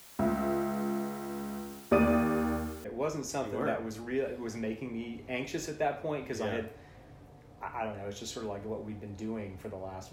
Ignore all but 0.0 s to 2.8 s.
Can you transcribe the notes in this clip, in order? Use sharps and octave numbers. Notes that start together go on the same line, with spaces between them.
C#2 E5
D#2 G4 D5 D#6 A6 D#7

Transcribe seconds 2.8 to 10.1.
It wasn't something that was real. It was making me anxious at that point because I had, I don't know, it's just sort of like what we've been doing for the last